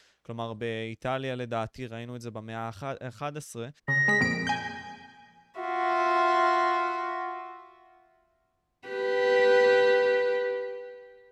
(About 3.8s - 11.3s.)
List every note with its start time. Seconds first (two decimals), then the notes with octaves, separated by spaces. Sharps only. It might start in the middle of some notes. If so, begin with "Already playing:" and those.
3.88 C#3 A#6
4.08 G#3 B6
4.20 F2 A#2 D7
4.47 G#5 G6
5.59 F4 F#4 E5
8.88 G4 B4